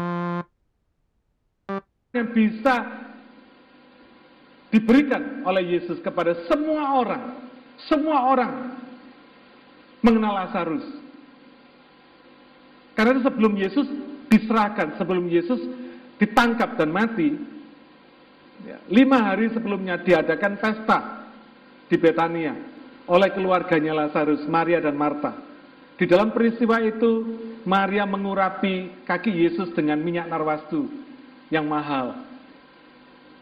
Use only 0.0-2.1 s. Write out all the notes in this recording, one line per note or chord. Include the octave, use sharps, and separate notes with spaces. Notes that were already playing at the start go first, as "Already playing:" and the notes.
Already playing: F3
G3